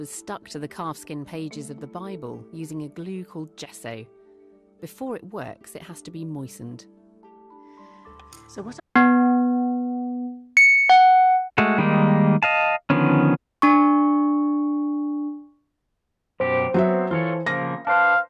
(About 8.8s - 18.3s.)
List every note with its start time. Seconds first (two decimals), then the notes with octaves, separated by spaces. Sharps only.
8.96 B3
10.57 C#7
10.90 F#5
11.58 G#3 A3 F#4
11.78 D#3 G3 G#3 A#3 D#4
12.43 D#5 F5 A5
12.90 D3 D#3 F3 B3 C#4
13.62 D4 C#6
16.40 F#2 B2 G4 C5
16.74 F#3 B3 C4 F#4 E5
17.11 E3 F4 A4 C#5
17.46 C#3 F3 A#3 A#6
17.87 D4 B4 C5 F5 A5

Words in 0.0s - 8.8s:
was stuck to the calfskin pages of the Bible using a glue called gesso. Before it works, it has to be moistened. So what